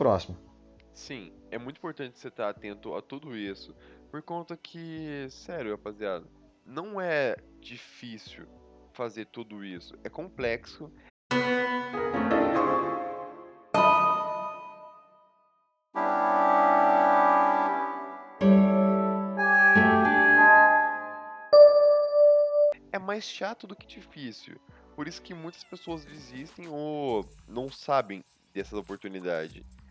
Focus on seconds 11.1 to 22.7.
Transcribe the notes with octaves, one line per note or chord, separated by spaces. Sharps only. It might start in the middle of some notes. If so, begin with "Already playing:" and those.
B3
G#4 A#4
A3 C4 C#4 F4
D4 E4 F4 G4 A4 D#5
E4 F4 G#4 C5 C6 C#6
D#5 A5 B5
G3 B3 C#4 D4 E4 G4
G3 E4 A4 C#5
G4 G#5
A3 F#4 E5
D4 G#5
C5 D#5 A5
D5